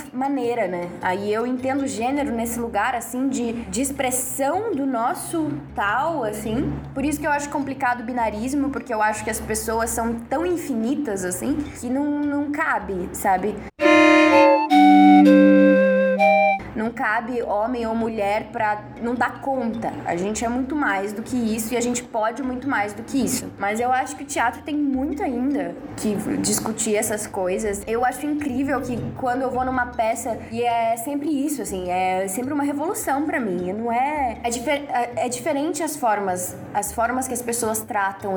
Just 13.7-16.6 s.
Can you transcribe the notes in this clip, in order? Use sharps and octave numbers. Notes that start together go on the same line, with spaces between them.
D#4 F4 D5
C#5 A5
G3 D4 F#5
C5
D#5 G5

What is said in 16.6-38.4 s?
Não cabe homem ou mulher pra não dar conta. A gente é muito mais do que isso e a gente pode muito mais do que isso. Mas eu acho que o teatro tem muito ainda que discutir essas coisas. Eu acho incrível que quando eu vou numa peça e é sempre isso, assim, é sempre uma revolução para mim. Não é é, difer é, é diferente as formas, as formas que as pessoas tratam